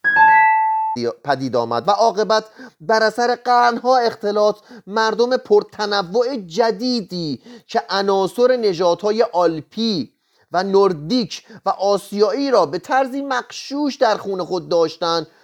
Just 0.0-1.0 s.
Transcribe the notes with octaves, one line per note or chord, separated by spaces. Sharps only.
G#6
A5
B6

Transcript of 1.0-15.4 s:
پدید آمد و عاقبت بر اثر قرنها اختلاط مردم پرتنوع جدیدی که عناصر نژادهای آلپی و نوردیک و آسیایی را به طرزی مقشوش در خون خود داشتند